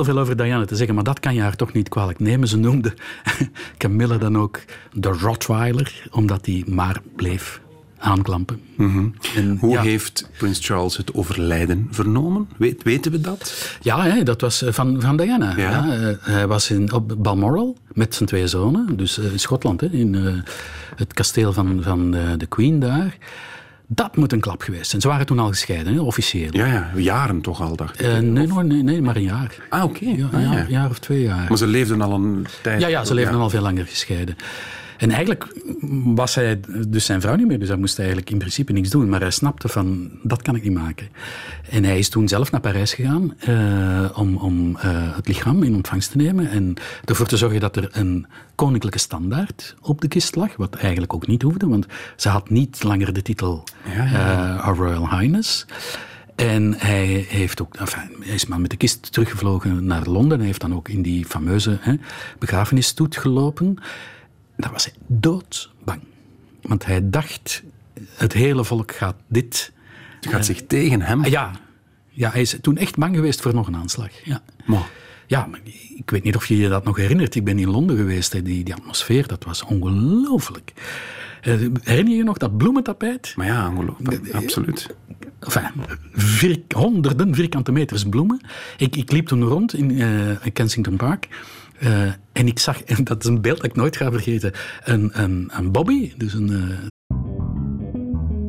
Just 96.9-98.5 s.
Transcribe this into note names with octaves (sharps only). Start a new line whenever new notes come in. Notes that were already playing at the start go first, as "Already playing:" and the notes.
B1
G2
E1
C#2
G2
B3
D#2
G#3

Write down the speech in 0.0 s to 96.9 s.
veel over Diana te zeggen, maar dat kan je haar toch niet kwalijk nemen. Ze noemde Camilla dan ook de Rottweiler, omdat hij maar bleef aanklampen. En Hoe ja, heeft prins Charles het overlijden vernomen? Weet, weten we dat? Ja, hè, dat was eh, van, van Diana. Ja. Ja. eh, hij was in, op Balmoral met zijn twee zonen, dus eh, in Schotland, hè, in het kasteel van, van de Queen daar. Dat moet een klap geweest zijn. Ze waren toen al gescheiden, hè, officieel. Ja, ja, jaren toch al, dacht ik. Eh, nee, nee, nee, nee, maar een jaar. ah, oké. Ja, Ah, een ja. jaar, jaar of twee jaar. Maar ze leefden al een tijd. Ja, ja, ze leefden al veel langer gescheiden. En eigenlijk was hij dus zijn vrouw niet meer, dus hij moest eigenlijk in principe niks doen. Maar hij snapte van, dat kan ik niet maken. En hij is toen zelf naar Parijs gegaan eh, om, om eh, het lichaam in ontvangst te nemen en ervoor te zorgen dat er een koninklijke standaard op de kist lag, wat eigenlijk ook niet hoefde, want ze had niet langer de titel Ja, ja. eh, Our Royal Highness. En hij, heeft ook, enfin, hij is maar met de kist teruggevlogen naar Londen. Hij heeft dan ook in die fameuze hè, begrafenisstoet gelopen. Daar was hij doodsbang. Want hij dacht, het hele volk gaat dit... Het gaat zich tegen hem. Ah, Ja, ja, hij is toen echt bang geweest voor nog een aanslag. Ja. Maar, Ja, maar ik weet niet of je je dat nog herinnert. Ik ben in Londen geweest. hè. Die, die atmosfeer, dat was ongelooflijk. Eh, Herinner je je nog dat bloementapijt? maar ja, ongelooflijk. Absoluut. Enfin, honderden vierkante meters bloemen. Ik, ik liep toen rond in eh, Kensington Park. Eh, en ik zag, en dat is een beeld dat ik nooit ga vergeten, een, een, een Bobby, dus een, eh,